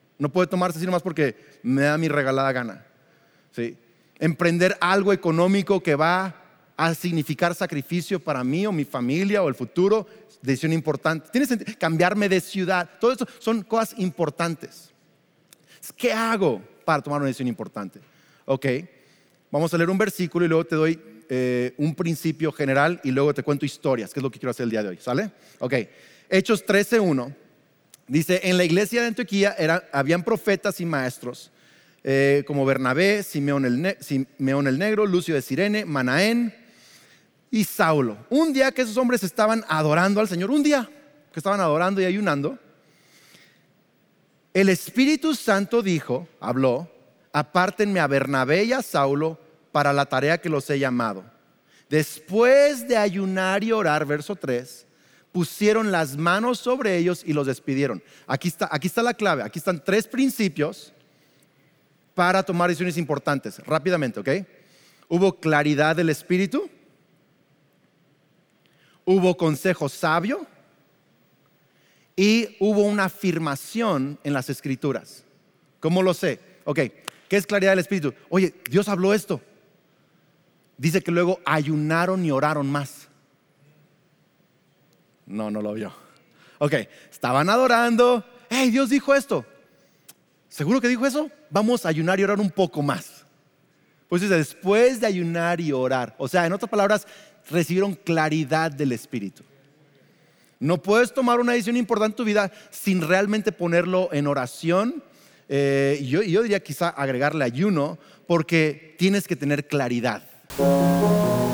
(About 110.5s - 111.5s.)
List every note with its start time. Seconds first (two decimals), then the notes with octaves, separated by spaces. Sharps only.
110.59 C#3 F3
110.80 F3
111.02 F3 G#3
111.23 B2